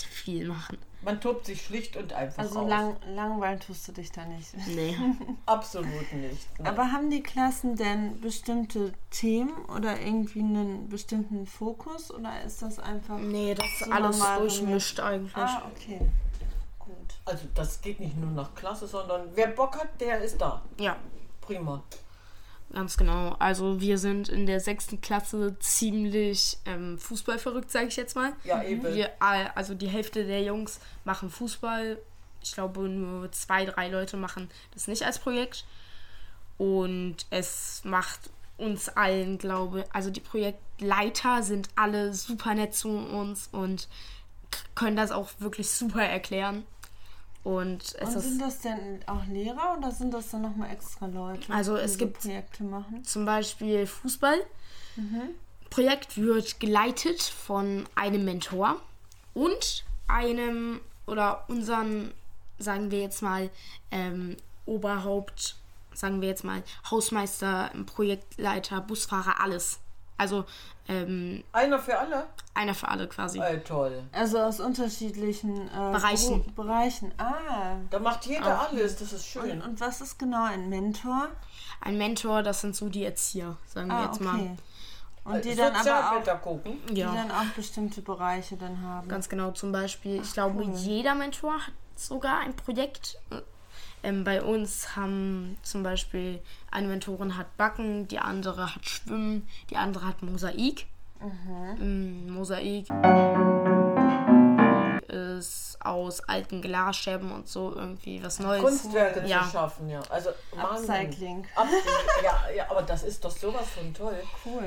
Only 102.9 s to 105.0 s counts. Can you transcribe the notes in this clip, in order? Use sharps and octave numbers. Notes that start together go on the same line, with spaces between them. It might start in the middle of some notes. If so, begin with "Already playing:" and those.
Already playing: G2
F#3 F#5
F#3
F#3
C4
B2
C2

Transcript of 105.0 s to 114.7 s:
ist aus alten Glasscherben und so irgendwie was Neues. Kunstwerke Ja. zu schaffen, ja. Also Wahnsinn. Upcycling. Upcycling. ja, ja, aber das ist doch sowas von toll. Cool.